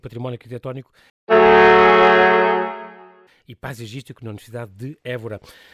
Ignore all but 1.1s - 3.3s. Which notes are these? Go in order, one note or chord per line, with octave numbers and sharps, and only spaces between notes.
F#3 A3 G#4